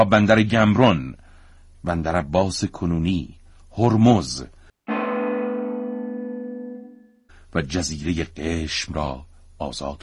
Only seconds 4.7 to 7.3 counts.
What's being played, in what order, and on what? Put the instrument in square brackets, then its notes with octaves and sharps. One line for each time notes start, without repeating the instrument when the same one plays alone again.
[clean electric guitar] A3 B3 D4 B4 C6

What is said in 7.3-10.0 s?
و جزیره قشم را آزاد